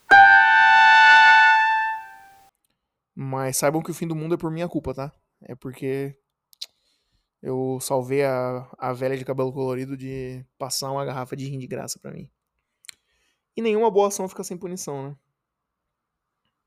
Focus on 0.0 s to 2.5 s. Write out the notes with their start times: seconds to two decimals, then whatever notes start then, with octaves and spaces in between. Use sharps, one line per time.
0.11 F#5 G5 A5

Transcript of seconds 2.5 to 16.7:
Mas saibam que o fim do mundo é por minha culpa, tá? É porque eu salvei a, a velha de cabelo colorido de passar uma garrafa de rim de graça para mim. E nenhuma boa ação fica sem punição, né?